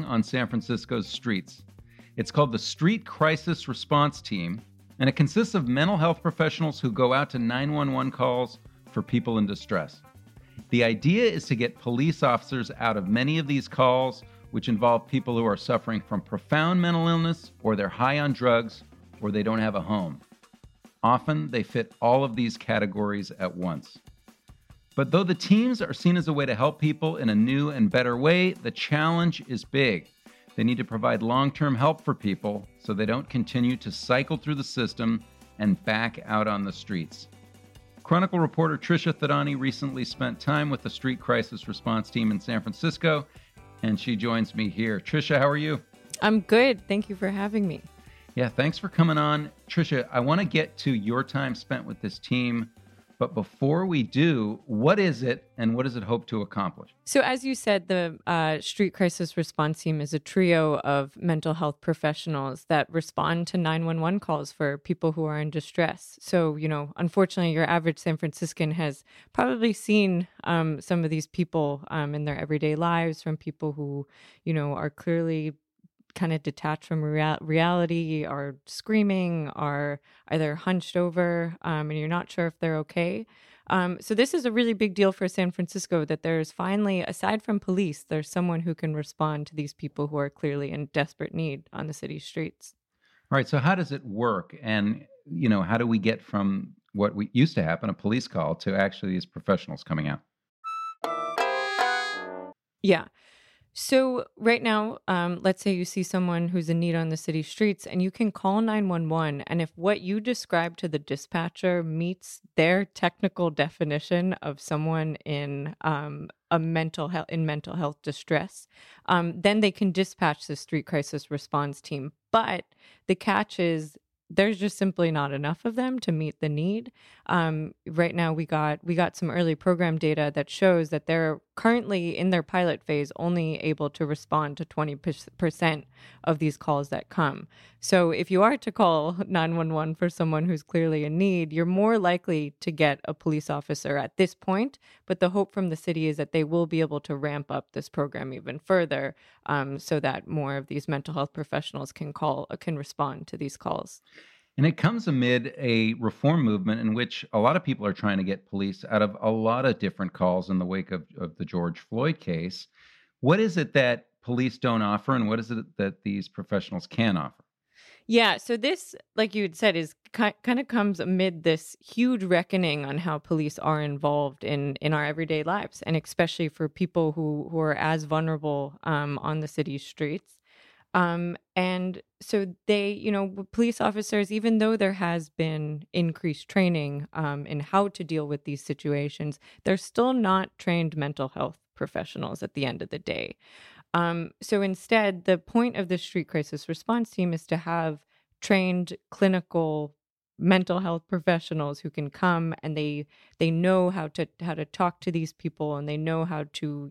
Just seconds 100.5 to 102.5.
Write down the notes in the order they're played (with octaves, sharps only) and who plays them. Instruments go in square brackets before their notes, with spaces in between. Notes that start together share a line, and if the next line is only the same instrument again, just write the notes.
[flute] E6
[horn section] A#2 D#3 E5 [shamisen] E3 [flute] D6
[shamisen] A#3 E4 [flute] G4 [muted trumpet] G#4 [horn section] C5
[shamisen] B3 F4 [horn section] F#5
[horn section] F#2 D4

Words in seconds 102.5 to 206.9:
Yeah so, right now, um, let's say you see someone who's in need on the city streets and you can call 911. And if what you describe to the dispatcher meets their technical definition of someone in um, a mental health in mental health distress, um, then they can dispatch the street crisis response team. But the catch is there's just simply not enough of them to meet the need. Um, right now, we got we got some early program data that shows that they're currently in their pilot phase only able to respond to 20% of these calls that come. So if you are to call 911 for someone who's clearly in need, you're more likely to get a police officer at this point. But the hope from the city is that they will be able to ramp up this program even further um, so that more of these mental health professionals can call can respond to these calls. And it comes amid a reform movement in which a lot of people are trying to get police out of a lot of different calls in the wake of, of the George Floyd case. What is it that police don't offer, and what is it that these professionals can offer? Yeah, so this, like you had said, is ki- kind of comes amid this huge reckoning on how police are involved in in our everyday lives, and especially for people who who are as vulnerable um, on the city streets. Um, and so they, you know, police officers, even though there has been increased training um, in how to deal with these situations, they're still not trained mental health professionals at the end of the day. Um, so instead, the point of the street crisis response team is to have trained clinical mental health professionals who can come and they they know how to how to talk to these people and they know how to